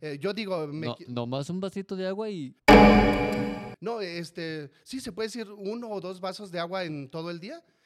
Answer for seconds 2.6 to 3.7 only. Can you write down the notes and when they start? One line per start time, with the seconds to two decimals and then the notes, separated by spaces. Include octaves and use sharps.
2.69 G2 D3 G#3 D4